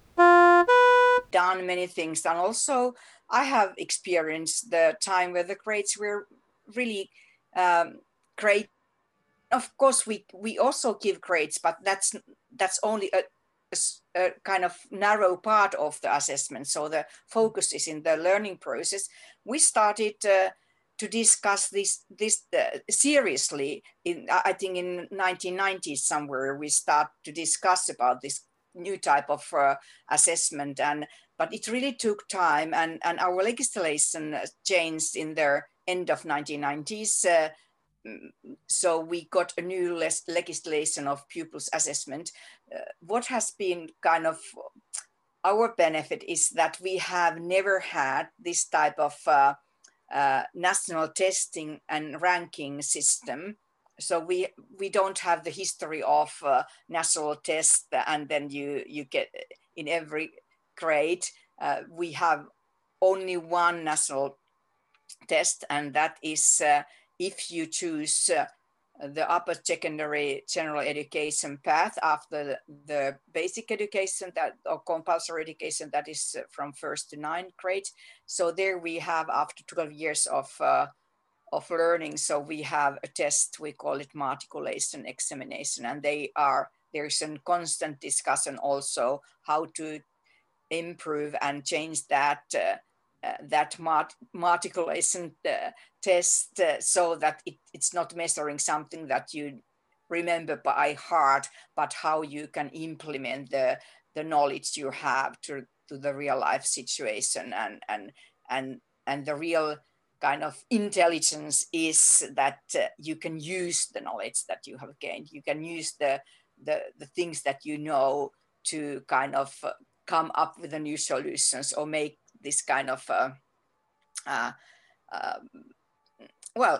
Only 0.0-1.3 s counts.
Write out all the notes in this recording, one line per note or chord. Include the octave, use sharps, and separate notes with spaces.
F4
B4